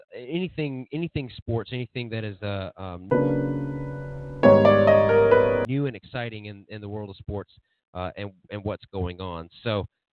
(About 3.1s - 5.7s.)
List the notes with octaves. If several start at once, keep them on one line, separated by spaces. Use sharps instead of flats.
C#3 F#3 A#3 D4 B4
G#2 D#3 G3 B3 C#5
D5
D#5
A#4
B4